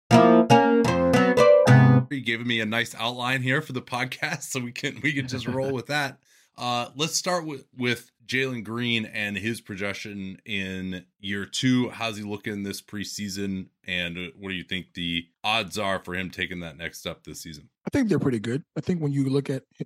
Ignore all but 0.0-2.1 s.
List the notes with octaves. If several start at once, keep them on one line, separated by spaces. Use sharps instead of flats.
F3 A#3 E4
A#3 C#4 A#4
F2 C5
F#3 B3
B4 C5 D5
G#2 C3 B3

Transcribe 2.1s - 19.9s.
You gave me a nice outline here for the podcast, so we can we can just roll with that. Uh, let's start with with Jalen Green and his projection in year two. How's he looking this preseason? And what do you think the odds are for him taking that next step this season? I think they're pretty good. I think when you look at